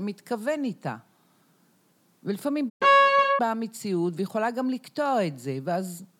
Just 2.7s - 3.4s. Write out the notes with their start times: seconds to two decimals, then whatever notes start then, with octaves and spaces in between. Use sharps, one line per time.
2.82 C#5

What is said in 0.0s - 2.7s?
מתכוון איתה. ולפעמים